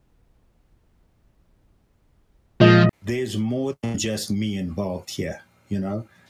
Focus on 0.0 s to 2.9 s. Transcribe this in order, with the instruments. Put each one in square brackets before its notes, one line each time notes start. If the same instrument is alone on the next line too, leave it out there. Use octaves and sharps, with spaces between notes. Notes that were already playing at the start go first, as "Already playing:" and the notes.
[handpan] A#2 G#3 D#5 [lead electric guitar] F3